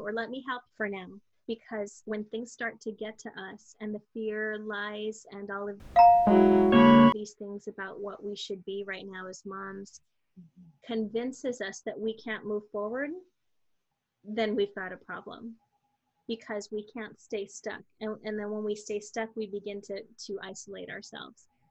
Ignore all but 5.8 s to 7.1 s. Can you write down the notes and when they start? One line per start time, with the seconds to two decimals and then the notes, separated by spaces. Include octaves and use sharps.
5.96 F5 A#5
6.27 F#3 G#3 E4
6.72 D3 A#3 C#5 B5 C#6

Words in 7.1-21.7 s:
these things about what we should be right now as moms convinces us that we can't move forward, then we've got a problem because we can't stay stuck. And, and then when we stay stuck, we begin to, to isolate ourselves